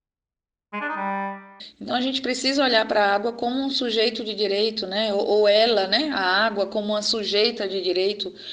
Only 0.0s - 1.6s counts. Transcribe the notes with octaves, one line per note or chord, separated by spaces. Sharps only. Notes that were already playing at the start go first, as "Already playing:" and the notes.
G#3
D4
D#4
G3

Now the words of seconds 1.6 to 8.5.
Então a gente precisa olhar para a água como um sujeito de direito, né? Ou, ou, ela, né? A água como uma sujeita de direito